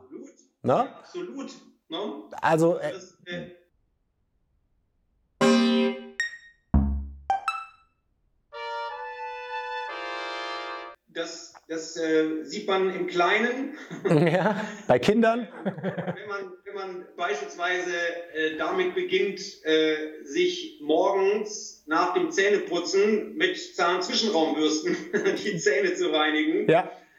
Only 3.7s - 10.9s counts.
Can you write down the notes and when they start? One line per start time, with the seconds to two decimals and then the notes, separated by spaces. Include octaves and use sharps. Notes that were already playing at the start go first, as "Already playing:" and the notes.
5.41 G3 A#3 C4
6.20 A#6
6.74 C#2
7.30 G5
7.48 E6
8.54 A#4 D5
8.91 B4 A5
9.89 E4 F4 G#4 A#4 C5 D5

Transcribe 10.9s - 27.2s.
das, das äh, sieht man im Kleinen. ja, bei Kindern. wenn, man, wenn man beispielsweise äh, damit beginnt, äh, sich morgens nach dem Zähneputzen mit Zahnzwischenraumbürsten die Zähne zu reinigen, ja.